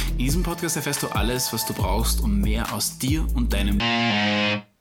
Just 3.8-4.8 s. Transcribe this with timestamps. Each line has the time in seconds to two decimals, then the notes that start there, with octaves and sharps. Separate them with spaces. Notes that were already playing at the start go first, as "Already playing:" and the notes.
Already playing: A#2
4.10 G#2